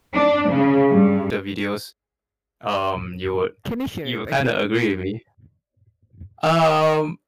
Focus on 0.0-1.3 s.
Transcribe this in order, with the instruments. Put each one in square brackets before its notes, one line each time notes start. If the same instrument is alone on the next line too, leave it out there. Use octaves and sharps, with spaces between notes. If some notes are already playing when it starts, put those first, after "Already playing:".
[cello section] D4
C#3
G2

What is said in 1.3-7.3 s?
the videos um you would Can you share you kind of agree with me. Um,